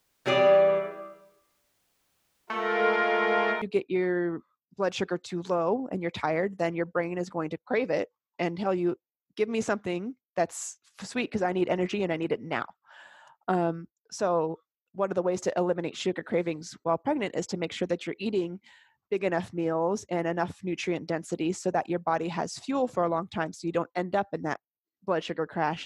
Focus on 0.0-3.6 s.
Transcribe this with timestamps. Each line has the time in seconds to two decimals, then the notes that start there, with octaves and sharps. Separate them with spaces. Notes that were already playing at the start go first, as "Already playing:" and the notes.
0.26 E3 G3 G#4 D5
2.50 G#3 A3 F4 A#4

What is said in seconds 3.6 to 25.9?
you get your blood sugar too low and you're tired, then your brain is going to crave it and tell you give me something that's sweet because I need energy and I need it now. Um, so, one of the ways to eliminate sugar cravings while pregnant is to make sure that you're eating big enough meals and enough nutrient density so that your body has fuel for a long time so you don't end up in that blood sugar crash